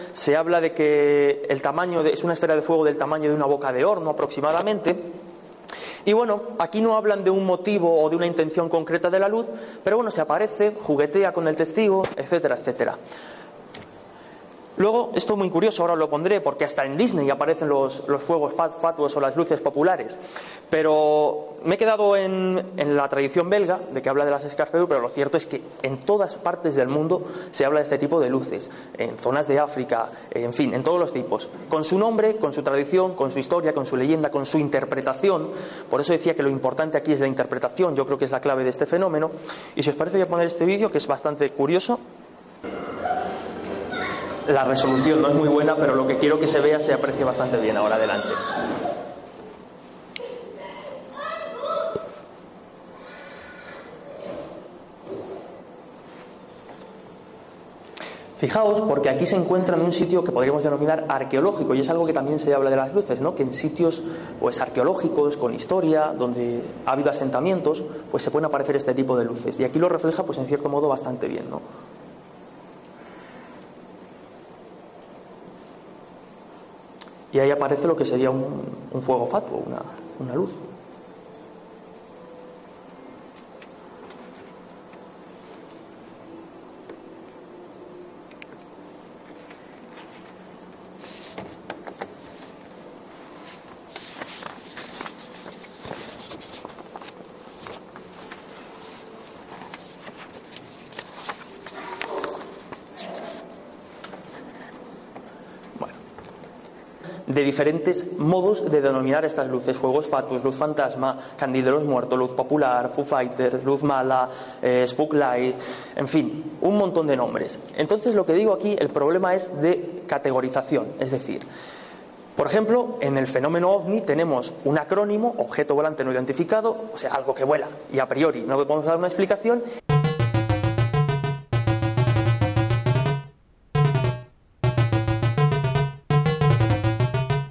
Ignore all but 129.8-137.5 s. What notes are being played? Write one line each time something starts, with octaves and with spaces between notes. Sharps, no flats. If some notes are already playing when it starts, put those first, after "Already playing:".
D3
D#3
A#2
A2
G#2
A2
A#2
D3
C#3
C#3
A#2
A2
A2
B2
A#2
A2
A#2
G#2
A2
A#2
B2
C3
C#3
D3
C#3
C3
B2
B2
A#2
A2
A2
A#2
D3
C#3
C3
C#3
D3
D#3
D3
A#2
A2
G#2
A2
B2
C3
C#3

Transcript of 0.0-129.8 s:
Se habla de que el tamaño es una esfera de fuego del tamaño de una boca de horno aproximadamente. Y bueno, aquí no hablan de un motivo o de una intención concreta de la luz, pero bueno, se aparece, juguetea con el testigo, etcétera, etcétera. Luego, esto es muy curioso, ahora lo pondré, porque hasta en Disney aparecen los, fuegos fatuos o las luces populares. Pero me he quedado en, la tradición belga, de que habla de las escarfeu, pero lo cierto es que en todas partes del mundo se habla de este tipo de luces, en zonas de África, en fin, en todos los tipos. Con su nombre, con su tradición, con su historia, con su leyenda, con su interpretación. Por eso decía que lo importante aquí es la interpretación, yo creo que es la clave de este fenómeno. Y si os parece, voy a poner este vídeo, que es bastante curioso la resolución no es muy buena, pero lo que quiero que se vea se aprecia bastante bien ahora adelante. Fijaos, porque aquí se encuentra en un sitio que podríamos denominar arqueológico, y es algo que también se habla de las luces, ¿no? que en sitios pues, arqueológicos, con historia, donde ha habido asentamientos, pues se pueden aparecer este tipo de luces. Y aquí lo refleja, pues en cierto modo, bastante bien. ¿no? Y ahí aparece lo que sería un, fuego fatuo, una, una luz. De diferentes modos de denominar estas luces. Fuegos fatuos, luz fantasma, candil de los muertos, luz popular, Foo Fighters, luz mala, eh, Spook Light, en fin, un montón de nombres. Entonces lo que digo aquí, el problema es de categorización, es decir, por ejemplo, en el fenómeno ovni tenemos un acrónimo, objeto volante no identificado, o sea, algo que vuela y a priori no podemos dar una explicación,